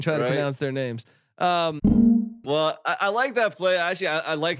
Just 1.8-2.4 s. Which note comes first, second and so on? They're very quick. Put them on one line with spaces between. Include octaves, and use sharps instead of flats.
G#3 C4 A#3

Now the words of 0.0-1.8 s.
try to pronounce their names. Um,